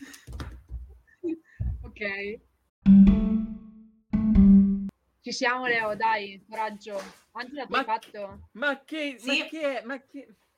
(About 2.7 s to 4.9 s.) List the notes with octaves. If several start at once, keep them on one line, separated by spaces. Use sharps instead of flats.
G3
A3
A3
G3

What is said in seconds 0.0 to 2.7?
ok.